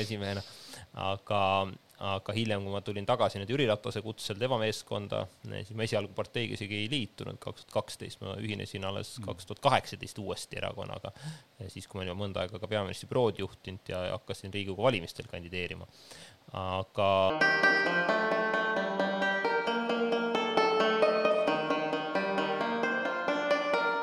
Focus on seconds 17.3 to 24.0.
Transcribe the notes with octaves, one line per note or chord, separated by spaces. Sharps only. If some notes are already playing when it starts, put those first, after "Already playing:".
Already playing: D#3
G4
G4
F3
A3
A3
A3
G3
G3
G4
A#4
A#3
A#3
A#3
A4
A4
A3
D#5
D#5
D#3
D#3
D#3
G3
D#3
A#3
C5
F4
D4
D5
A#4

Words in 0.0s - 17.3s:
esimehena, aga, aga hiljem, kui ma tulin tagasi nüüd Jüri Ratase kutsel tema meeskonda, siis ma esialgu parteiga isegi ei liitunud, kaks tuhat kaksteist ma ühinesin alles mm. kaks tuhat kaheksateist uuesti erakonnaga, siis kui ma olin mõnda aega ka peaministri bürood juhtinud ja hakkasin Riigikogu valimistel kandideerima aga